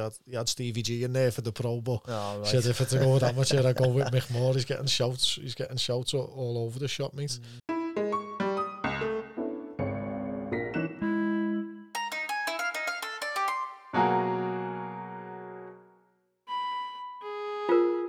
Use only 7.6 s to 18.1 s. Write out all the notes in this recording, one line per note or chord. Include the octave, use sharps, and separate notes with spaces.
E4
G#3
C#6
G3
D#6
C#2
A3
B3 C#4 D4 E4 A4
G#1 C#2 C#5 C#7
A#1 F4 A#4 A#6 B6
E3 C#4 D#4 F#6 E7
G#3 E4
A#5
D#4
G#5
E4
F5
D#4
F5
A4
D5
G4
C6
B2 F#3 A#3 F#4 G#4 A#4
B5
G#4
F4 A#4